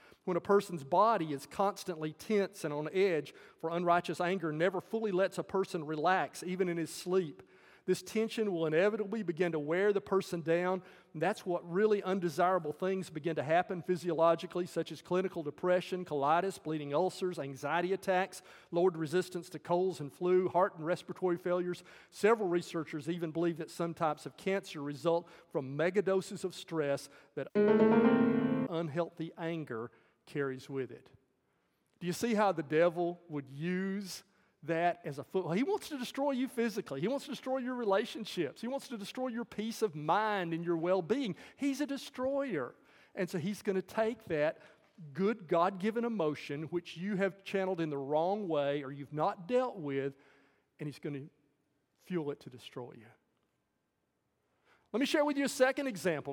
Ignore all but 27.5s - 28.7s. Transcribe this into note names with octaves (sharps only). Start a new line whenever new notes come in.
G#3
A3
A3
A#3
C4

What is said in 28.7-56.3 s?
unhealthy anger carries with it. Do you see how the devil would use that as a foothold. He wants to destroy you physically. He wants to destroy your relationships. He wants to destroy your peace of mind and your well being. He's a destroyer. And so he's going to take that good God given emotion, which you have channeled in the wrong way or you've not dealt with, and he's going to fuel it to destroy you. Let me share with you a second example.